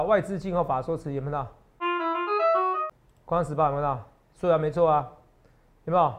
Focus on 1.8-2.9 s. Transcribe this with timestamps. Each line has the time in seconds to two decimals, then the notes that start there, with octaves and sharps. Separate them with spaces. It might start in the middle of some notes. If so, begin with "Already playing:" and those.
1.81 F4
1.99 E4
2.14 F4
2.27 G#4
2.39 E5
2.54 F#4
2.74 D#5